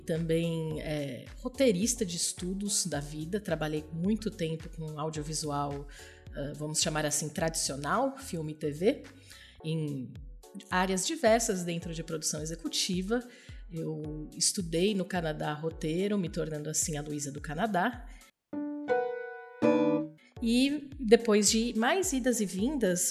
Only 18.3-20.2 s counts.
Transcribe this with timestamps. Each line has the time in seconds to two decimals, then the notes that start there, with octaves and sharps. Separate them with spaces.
18.53 D4
18.88 A#4 B4 F#5
19.62 D#2 D#3 D4 B4